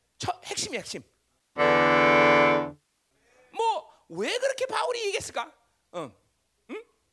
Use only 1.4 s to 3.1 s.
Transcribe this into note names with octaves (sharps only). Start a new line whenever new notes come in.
E2 D3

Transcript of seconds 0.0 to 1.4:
첫 핵심이 핵심.